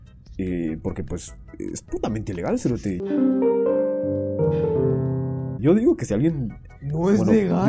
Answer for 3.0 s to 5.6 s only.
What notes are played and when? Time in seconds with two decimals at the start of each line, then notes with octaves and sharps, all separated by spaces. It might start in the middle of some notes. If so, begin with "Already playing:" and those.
Already playing: G3
3.10 D4
3.18 C4
3.30 G3
3.42 A#4
3.66 D4 C5
4.03 G2
4.39 E2 A#4
4.63 A4
4.75 C3